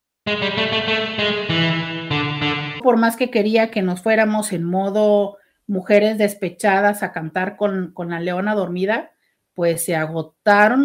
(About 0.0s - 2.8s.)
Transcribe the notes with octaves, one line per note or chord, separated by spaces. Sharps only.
G#3
G3
A3
A3
A3
G#3
E3
D3
D3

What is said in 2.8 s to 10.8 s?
por más que quería que nos fuéramos en modo mujeres despechadas a cantar con, con la Leona Dormida, pues se agotaron